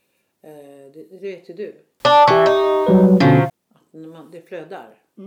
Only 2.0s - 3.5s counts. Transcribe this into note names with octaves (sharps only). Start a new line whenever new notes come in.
D4
E3 G4 C#6
D#4
F#3 G3 B4
B2 D3 F3 F#3 C#4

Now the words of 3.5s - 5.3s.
Att när man, det flödar.